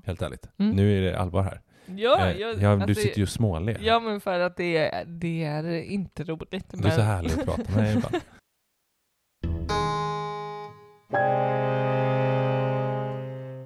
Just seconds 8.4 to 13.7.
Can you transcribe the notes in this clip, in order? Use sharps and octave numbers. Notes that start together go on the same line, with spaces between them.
D1 E2
D#3 G#3
C3 G#3 D5 G5 G#6